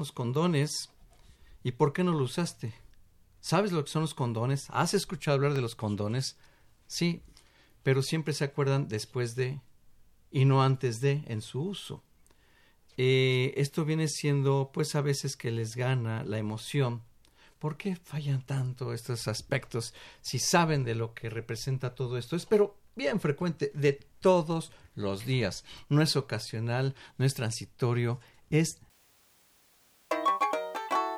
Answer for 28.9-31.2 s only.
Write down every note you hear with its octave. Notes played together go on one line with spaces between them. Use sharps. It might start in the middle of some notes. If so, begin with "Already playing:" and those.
D#3 E4 D#5
G3 C#6
G#4 G5 C#6
F#3 A#4 D#5
G4 A4
E4 F#4 G4 A4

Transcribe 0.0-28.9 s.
los condones y por qué no lo usaste. ¿Sabes lo que son los condones? ¿Has escuchado hablar de los condones? Sí, pero siempre se acuerdan después de y no antes de en su uso. Eh, esto viene siendo pues a veces que les gana la emoción. ¿Por qué fallan tanto estos aspectos si saben de lo que representa todo esto? Es pero bien frecuente de todos los días. No es ocasional, no es transitorio, es